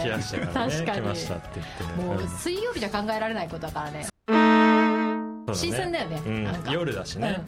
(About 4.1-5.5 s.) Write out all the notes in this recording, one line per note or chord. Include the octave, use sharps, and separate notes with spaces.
A3 D#4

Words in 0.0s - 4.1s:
冷やしてからね。確かに。来ましたって言ってね。もううん水曜日じゃ考えられないことだからね。